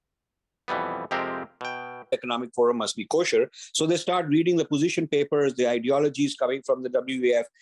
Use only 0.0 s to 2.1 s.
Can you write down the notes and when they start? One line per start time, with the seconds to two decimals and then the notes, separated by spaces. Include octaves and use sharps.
0.68 F2 B2 E3 G3 B3
1.11 F2 C3 G#3 C4 G4 A#4
1.61 B2 G5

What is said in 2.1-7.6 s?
economic forum must be kosher so they start reading the position papers the ideologies coming from the wef